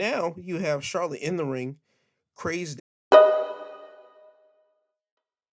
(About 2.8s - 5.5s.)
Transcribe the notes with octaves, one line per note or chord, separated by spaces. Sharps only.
G#4 B4 D#5